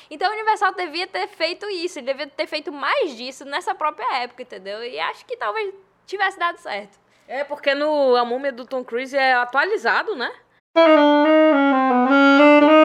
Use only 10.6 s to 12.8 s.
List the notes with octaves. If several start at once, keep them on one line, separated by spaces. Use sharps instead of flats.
E4
D#4
D4
D#4
C#4
C4
B3
C4
C#4
D4
D4
D#4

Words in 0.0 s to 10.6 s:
Então a Universal devia ter feito isso, ele devia ter feito mais disso nessa própria época, entendeu? E acho que talvez tivesse dado certo. É porque no A Múmia do Tom Cruise é atualizado, né?